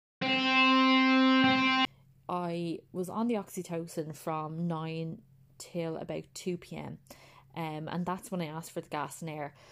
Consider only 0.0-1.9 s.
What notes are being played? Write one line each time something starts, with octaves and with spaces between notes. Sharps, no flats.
C4
C4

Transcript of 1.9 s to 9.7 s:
I was on the oxytocin from nine till about two p.m. Um, and that's when I asked for the gas and air.